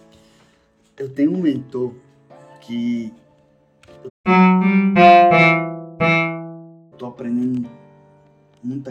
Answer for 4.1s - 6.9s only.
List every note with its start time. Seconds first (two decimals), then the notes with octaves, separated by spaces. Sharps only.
4.26 F#3
4.61 G3
4.96 F3
5.31 E3
6.00 E3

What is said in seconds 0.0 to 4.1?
Eu tenho um mentor que eu